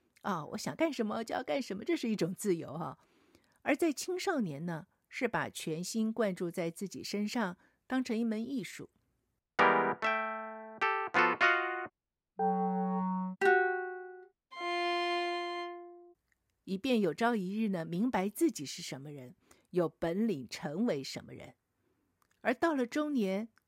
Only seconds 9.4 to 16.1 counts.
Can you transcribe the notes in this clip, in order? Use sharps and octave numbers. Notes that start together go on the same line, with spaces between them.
E3 G3 G#3 B3 G4 A#4
A3 E5 G5
G4 A4
F3 B3 F4 F#4 A4
F4 F#4 D#5 F5 F#5
F#3 A4 G5
F#4 G4
F4 C6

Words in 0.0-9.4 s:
啊、我想干什么就要干什么，这是一种自由哈、而在青少年呢，是把全心贯注在自己身上，当成一门艺术，